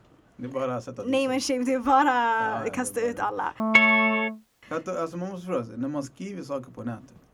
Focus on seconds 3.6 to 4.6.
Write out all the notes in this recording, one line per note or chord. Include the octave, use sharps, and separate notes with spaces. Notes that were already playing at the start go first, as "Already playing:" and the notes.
Already playing: A3
A4 C#5